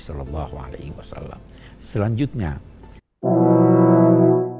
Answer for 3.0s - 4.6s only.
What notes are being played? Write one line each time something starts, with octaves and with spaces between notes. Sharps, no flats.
B2 F3 F#3 E4 F#4